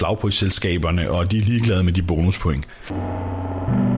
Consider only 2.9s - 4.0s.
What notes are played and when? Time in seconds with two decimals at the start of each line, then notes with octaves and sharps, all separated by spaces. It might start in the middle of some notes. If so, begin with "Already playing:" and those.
Already playing: F#2 F#3 B3 D4
3.68 B2 G3 B3